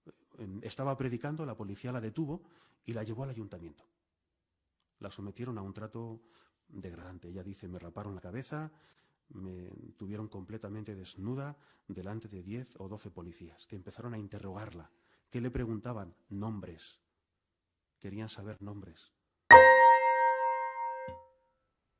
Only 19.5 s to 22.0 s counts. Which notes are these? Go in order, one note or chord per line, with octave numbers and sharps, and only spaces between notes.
C5 A#5 A#6